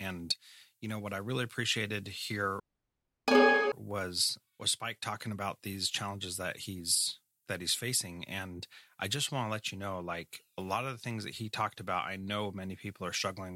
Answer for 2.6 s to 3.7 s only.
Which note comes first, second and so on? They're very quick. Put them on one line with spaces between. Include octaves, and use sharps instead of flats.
G#5 C#5 G#4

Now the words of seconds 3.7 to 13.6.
was was Spike talking about these challenges that he's that he's facing and I just want to let you know like a lot of the things that he talked about I know many people are struggling